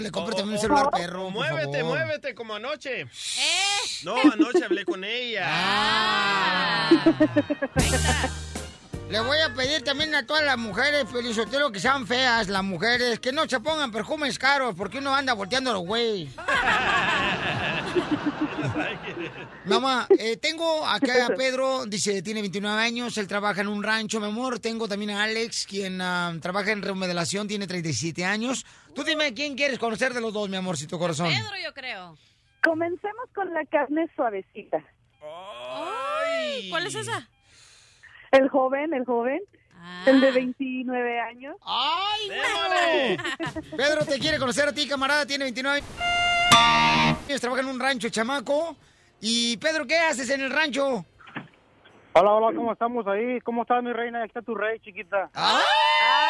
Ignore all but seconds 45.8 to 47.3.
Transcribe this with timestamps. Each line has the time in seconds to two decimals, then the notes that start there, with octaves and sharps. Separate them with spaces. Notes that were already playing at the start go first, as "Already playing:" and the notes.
45.99 F5
46.52 D#2 A#5 D6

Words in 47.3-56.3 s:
años, trabaja en un rancho, chamaco. Y Pedro, ¿qué haces en el rancho? Hola, hola, ¿cómo estamos ahí? ¿Cómo está mi reina? Aquí está tu rey, chiquita. ¡Ay!